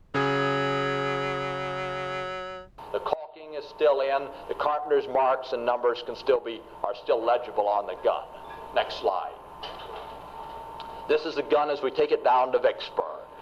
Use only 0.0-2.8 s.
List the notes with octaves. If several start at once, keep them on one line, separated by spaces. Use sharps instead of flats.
C#3 F#3 G#4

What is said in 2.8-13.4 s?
The is still in. The carpenter's marks and numbers can still be are still legible on the gun. Next slide. This is the gun as we take it down to Vicksburg.